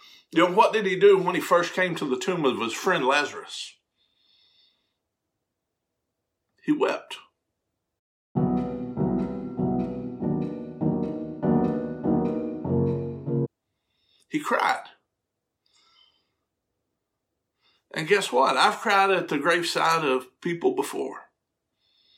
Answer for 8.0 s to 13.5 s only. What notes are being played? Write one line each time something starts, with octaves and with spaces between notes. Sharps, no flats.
C2 B2 F#3 B3
C2 B2 F#3 B3
C2 B2 F#3 B3
D#2 D#3 F#3 B3 D4
D#2 D#3 F#3 B3 D4
D#2 D#3 F#3 B3 D4
D#2 D#3 F#3 B3 D4
F#2 C#3 F3 A#3
C#3 F3 A#3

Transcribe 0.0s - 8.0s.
You know, what did he do when he first came to the tomb of his friend Lazarus? He wept.